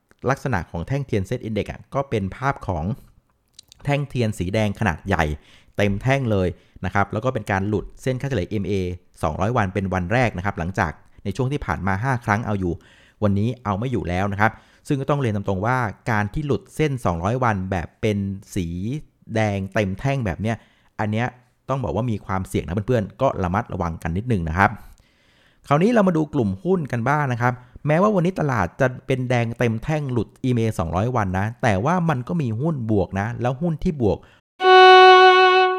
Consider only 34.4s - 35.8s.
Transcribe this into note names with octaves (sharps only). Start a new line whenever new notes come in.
F#4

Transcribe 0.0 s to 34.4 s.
ลักษณะของแท่งเทียนเซตอินเด็กก็เป็นภาพของแท่งเทียนสีแดงขนาดใหญ่เต็มแท่งเลย นะครับแล้วก็เป็นการหลุดเส้นค่าเฉลี่ย MA 200 วันเป็นวันแรกนะครับหลังจาก ในช่วงที่ผ่านมา 5 ครั้งเอาอยู่ วันนี้เอาไม่อยู่แล้วนะครับซึ่งก็ต้องเรียนตรงๆว่า การที่หลุดเส้น 200 วันแบบเป็น สีแดงเต็มแท่งแบบเนี้ยอันเนี้ยต้องบอกว่ามีความเสี่ยงนะเพื่อนๆ ก็ระมัดระวังกันนิดนึงนะครับคราวนี้เรามาดูกลุ่มหุ้นกันบ้างนะครับ แม้ว่าวันนี้ตลาดจะเป็นแดงเต็มแท่งหลุด EMA 200 วันนะ แต่ว่ามันก็มีหุ้นบวกนะ แล้วหุ้นที่บวก